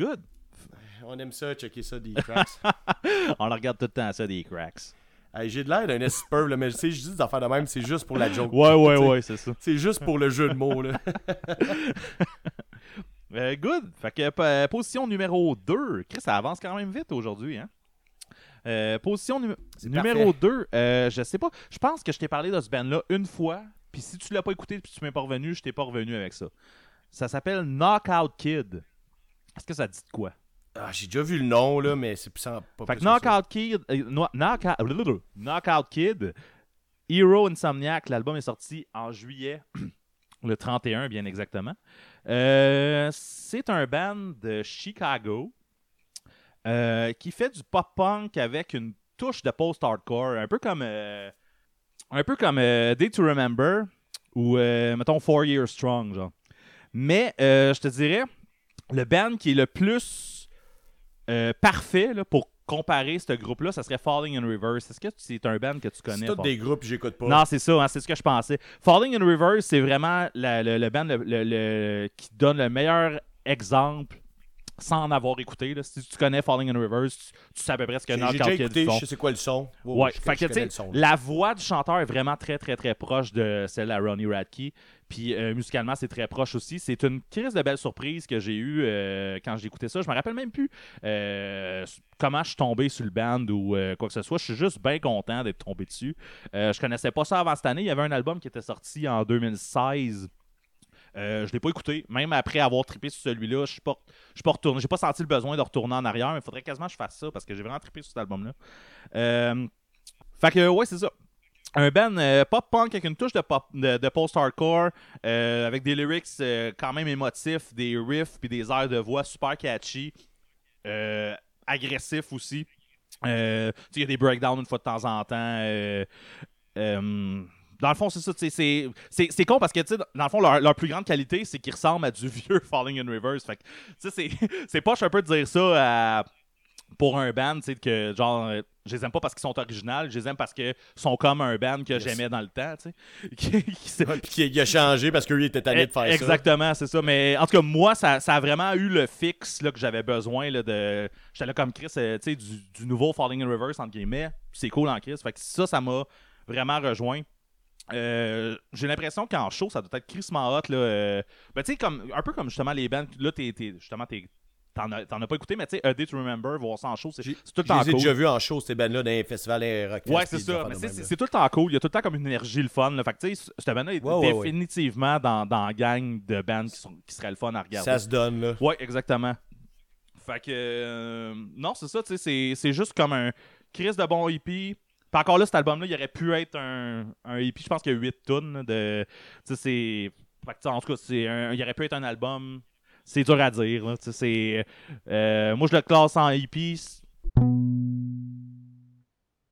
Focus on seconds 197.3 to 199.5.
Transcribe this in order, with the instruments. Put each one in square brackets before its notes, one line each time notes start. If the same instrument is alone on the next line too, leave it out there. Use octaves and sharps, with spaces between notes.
[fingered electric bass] B2 B3